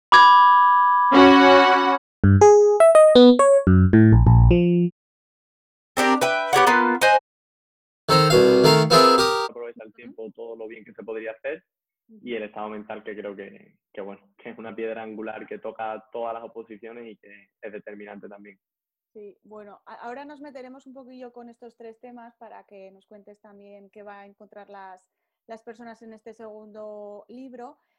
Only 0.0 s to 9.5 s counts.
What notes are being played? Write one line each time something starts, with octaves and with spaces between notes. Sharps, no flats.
B5 D6 G#6
C#4 F#4 F#5
G2
G#4
E5
D#5
B3
C#5
F#2
A2
A#1
A#1
F3
C4 D4 G4 A#4
B4 E5 G5
B3 G4 C#5 F#5
A#3 B3 F4 B4
C5 D#5 F#5 G#5
D#3 A4 C5 A#5
C2 B2 F5
D#3 A3 A#4 F5
B3 C4 F4 G#4 A#4 E5
G4 A#4 D#6